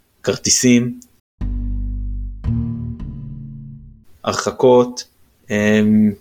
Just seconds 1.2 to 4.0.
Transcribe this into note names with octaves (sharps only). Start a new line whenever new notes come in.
G1
D#2 A#2
D1 C#3